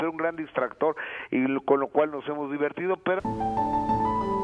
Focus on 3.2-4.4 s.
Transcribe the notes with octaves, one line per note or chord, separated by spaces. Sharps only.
A2 A5
G5
D4 A5
A5
A2 A5
A5
B5
G3 B5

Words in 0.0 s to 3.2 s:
pero un gran distractor y con lo cual nos hemos divertido, pero...